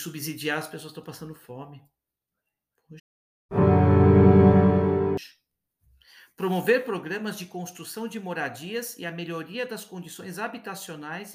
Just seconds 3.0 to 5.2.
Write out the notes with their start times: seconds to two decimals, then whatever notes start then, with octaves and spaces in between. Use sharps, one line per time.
3.52 F#2 A#2 D3 F#3 G3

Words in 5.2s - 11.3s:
Promover programas de construção de moradias e a melhoria das condições habitacionais